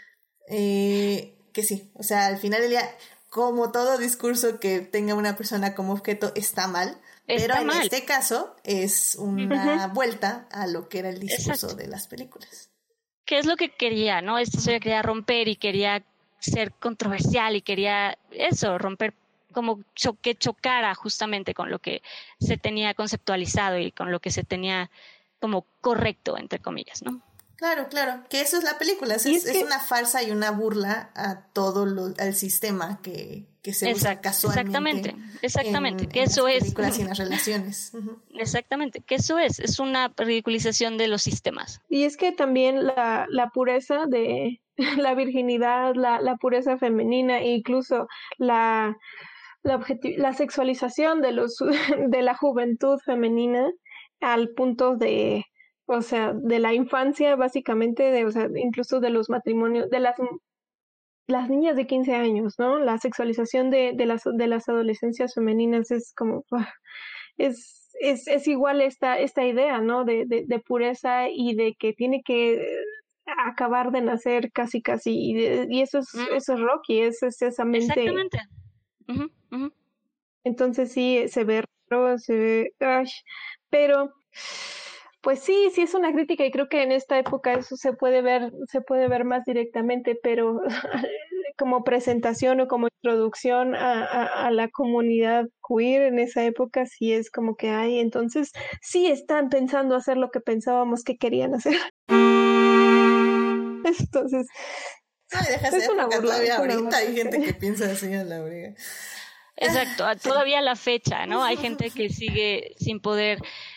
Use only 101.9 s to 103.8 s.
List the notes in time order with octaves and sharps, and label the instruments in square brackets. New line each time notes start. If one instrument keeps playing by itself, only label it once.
[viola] A#3 G4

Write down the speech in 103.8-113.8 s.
entonces es una burla, todavía ahorita hay gente que piensa así a la briga. Exacto, todavía la fecha, ¿no? Hay gente que sigue sin poder